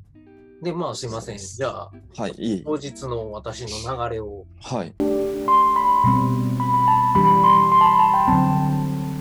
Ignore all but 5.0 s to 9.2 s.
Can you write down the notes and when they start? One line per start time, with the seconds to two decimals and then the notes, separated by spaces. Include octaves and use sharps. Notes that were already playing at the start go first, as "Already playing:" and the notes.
Already playing: A3 D4 G4
5.48 C6
5.76 B5
6.04 B2 G3 C4
6.60 B5
6.74 B5
6.88 A5
7.15 E3 G3 D4 G4 B5
7.44 C6
7.72 C6
7.81 A5
7.86 B5
7.99 A5
8.14 G5
8.28 D3 F#3 C4 A5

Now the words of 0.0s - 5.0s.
で、まあすいません。じゃあ、はい。当日の私の流れを、はい。